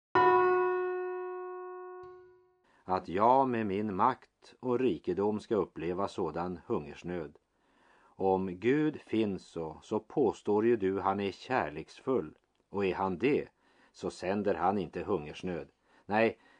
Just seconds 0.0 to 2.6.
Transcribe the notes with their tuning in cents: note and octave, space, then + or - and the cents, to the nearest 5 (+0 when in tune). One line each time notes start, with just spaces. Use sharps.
F#4 -25 B5 +0